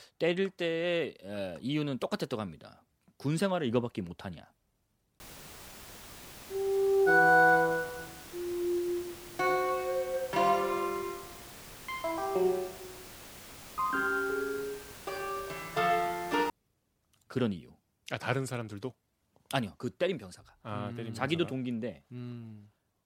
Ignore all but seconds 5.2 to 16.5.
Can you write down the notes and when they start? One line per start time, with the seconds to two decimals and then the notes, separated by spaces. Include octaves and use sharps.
6.51 G4
7.07 E3 F#5
8.32 F4
9.39 F#4 C5
10.33 G3 F4
11.88 C6
12.04 E4
12.18 G4
12.35 F#3
13.78 C6 D#6
13.93 C#4 G4 F6 G6 G#6
14.30 G#4
15.07 G4 C#5 D5
15.50 E3
15.76 F3 A4 F5 A5
16.31 G3 D4 G#4 A#4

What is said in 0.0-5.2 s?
때릴 때의 에, 이유는 똑같았다고 합니다. 군 생활을 이거밖에 못하냐